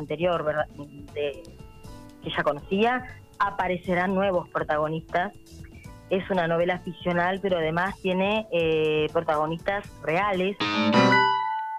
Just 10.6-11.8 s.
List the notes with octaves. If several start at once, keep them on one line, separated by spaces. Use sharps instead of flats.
D#4 G#4
G#3 A3 D5
B2 G3 C4 G4 B5
A5 F#6 B6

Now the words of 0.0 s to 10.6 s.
anterior, ¿verdad? Que ya conocía. Aparecerán nuevos protagonistas. Es una novela ficcional, pero además tiene eh, protagonistas reales,